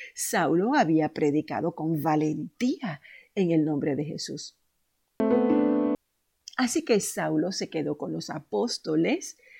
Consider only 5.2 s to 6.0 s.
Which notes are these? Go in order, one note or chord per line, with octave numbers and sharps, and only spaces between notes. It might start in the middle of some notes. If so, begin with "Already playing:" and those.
Already playing: A3 C4
B3
D4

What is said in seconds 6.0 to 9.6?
Así que Saulo se quedó con los apóstoles